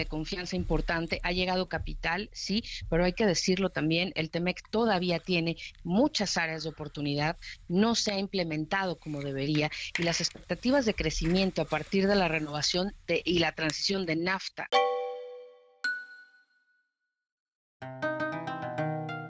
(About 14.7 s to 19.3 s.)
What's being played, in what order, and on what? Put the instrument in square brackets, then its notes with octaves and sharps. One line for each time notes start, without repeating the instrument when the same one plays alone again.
[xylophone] B4 D5 G5 C#6 B6 D7
F#6
[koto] C3
D#4
D#4
E3
C4
B2
D#3
F5